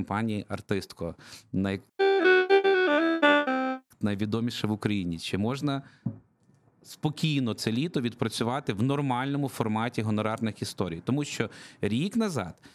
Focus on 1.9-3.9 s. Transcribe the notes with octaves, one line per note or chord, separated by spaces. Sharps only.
G4
E4
F#4
G4
G4
F#4
D4
E4
D4
C4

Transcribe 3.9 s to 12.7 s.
найвідоміша в Україні, чи можна спокійно це літо відпрацювати в нормальному форматі гонорарних історій. Тому що рік назад